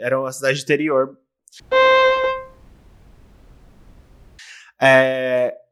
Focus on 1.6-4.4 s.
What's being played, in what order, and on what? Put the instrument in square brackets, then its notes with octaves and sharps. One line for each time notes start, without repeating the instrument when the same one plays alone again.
[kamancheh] C5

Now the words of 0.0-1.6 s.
Era uma cidade interior.